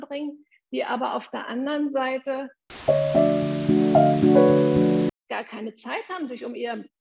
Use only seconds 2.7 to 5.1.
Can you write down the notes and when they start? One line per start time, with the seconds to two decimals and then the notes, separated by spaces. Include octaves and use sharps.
2.88 D3 C#5 D#5
3.15 F3 A3 D4 F#4 D5 E5
3.42 D3
3.69 F3 A3 D4 F#4
3.95 D3 D#5 F5
4.22 F3 A3 D4 F#4
4.35 B4 C#5
4.49 D3
4.75 F3 A3 D4 F#4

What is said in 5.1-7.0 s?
gar keine Zeit haben, sich um ihr,